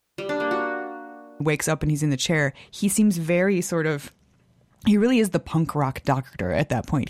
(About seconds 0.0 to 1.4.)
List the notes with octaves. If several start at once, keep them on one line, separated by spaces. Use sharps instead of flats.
G3
D4
A#3
F#4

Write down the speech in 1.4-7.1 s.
wakes up and he's in the chair, he seems very sort of he really is the punk rock doctor at that point.